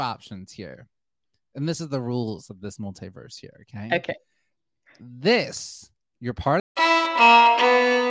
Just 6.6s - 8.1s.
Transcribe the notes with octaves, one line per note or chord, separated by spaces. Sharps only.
E4
A#3
B3